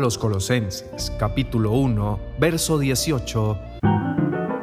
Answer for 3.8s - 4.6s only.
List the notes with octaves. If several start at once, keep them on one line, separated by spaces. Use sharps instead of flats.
G#2 E3 F#4 G5 G#5 A#5
C4 D4
D3 F3 D#4
F#4 A4 B4 D#5
A3 C4 A#4 B4 D5 A5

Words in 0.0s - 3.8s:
los Colosenses, capítulo 1, verso 18,